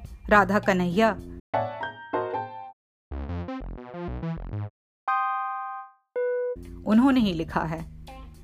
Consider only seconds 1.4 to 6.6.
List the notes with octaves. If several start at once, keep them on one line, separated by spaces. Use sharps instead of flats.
C#5 D5 E5 F#5 G#5 A5
A#5 G6
F#4 A#4 C5 D#5 A5
C5 G5 A5
C#2
F2
C4
F1
B2
F3
B1
E3
F1
G#2
G5 C6 D#6 G6
B4